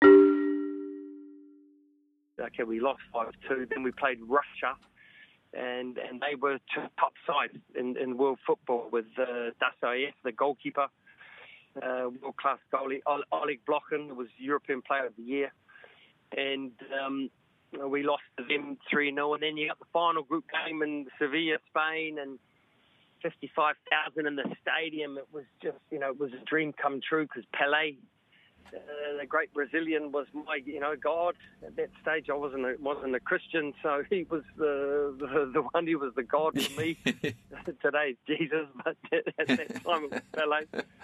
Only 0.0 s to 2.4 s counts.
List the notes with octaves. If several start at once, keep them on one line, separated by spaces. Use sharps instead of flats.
D4 G4